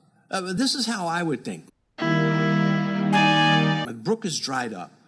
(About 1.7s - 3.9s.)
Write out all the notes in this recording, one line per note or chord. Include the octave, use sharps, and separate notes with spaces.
D#3 G3 A#3 E4
D#4 D5 G#5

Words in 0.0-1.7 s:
Uh, this is how I would think.